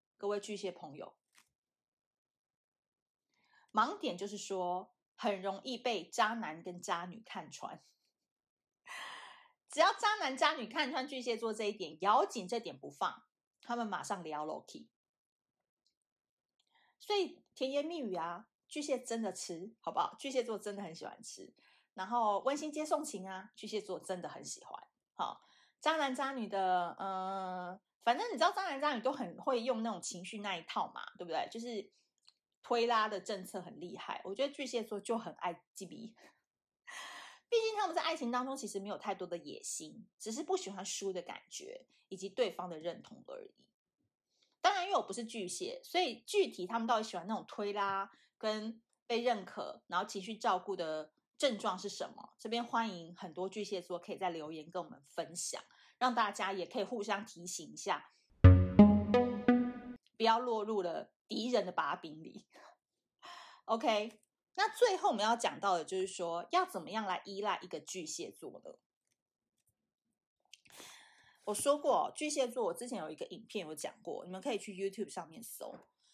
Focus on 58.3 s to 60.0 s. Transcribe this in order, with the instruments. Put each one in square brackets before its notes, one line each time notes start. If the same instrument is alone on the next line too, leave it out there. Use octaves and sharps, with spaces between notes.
[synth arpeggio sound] F#2
G#3
B3
B3